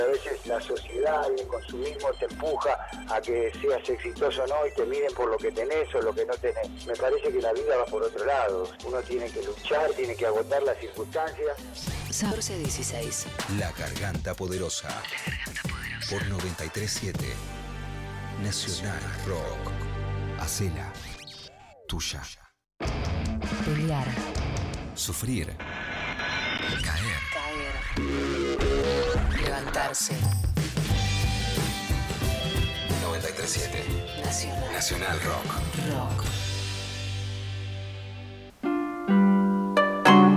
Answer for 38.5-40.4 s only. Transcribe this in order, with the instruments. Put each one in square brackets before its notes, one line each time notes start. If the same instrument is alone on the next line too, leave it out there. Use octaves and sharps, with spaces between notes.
[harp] D4 F4
G3 B4
[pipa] D5
[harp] C#3 G3 D4 [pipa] F#3 F#4 C6